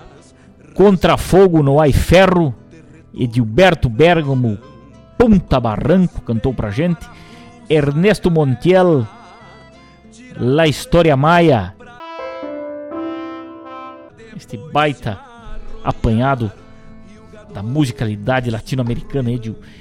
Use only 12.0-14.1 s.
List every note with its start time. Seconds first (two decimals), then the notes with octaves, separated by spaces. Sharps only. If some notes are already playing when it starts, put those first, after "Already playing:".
Already playing: E4
12.19 C5
12.43 D4
12.91 C4 E4
13.64 C4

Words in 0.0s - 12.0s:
Contra Fogo no Ai Ferro, Edilberto Bergamo, Ponta Barranco, cantou pra gente, Ernesto Montiel, La História Maia,